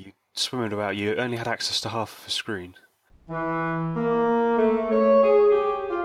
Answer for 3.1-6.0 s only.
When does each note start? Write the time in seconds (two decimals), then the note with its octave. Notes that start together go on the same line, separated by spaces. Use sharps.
3.30 E3
3.96 A#3
4.57 A3
4.91 C#5
5.23 G#4
5.52 G4
5.90 F4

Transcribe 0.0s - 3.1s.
you swimming about. You only had access to half of a screen,